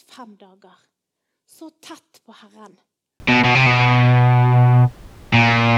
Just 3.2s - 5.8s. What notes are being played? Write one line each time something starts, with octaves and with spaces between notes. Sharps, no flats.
B2
B2
C3
B2
A#2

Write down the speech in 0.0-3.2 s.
fem dager så tett på Herren